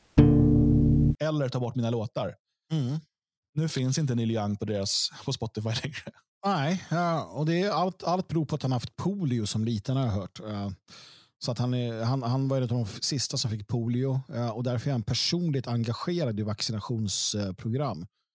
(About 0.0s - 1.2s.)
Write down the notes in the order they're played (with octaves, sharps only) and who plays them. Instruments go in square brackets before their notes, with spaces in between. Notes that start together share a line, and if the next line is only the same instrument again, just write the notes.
[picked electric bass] D1 A#2 D3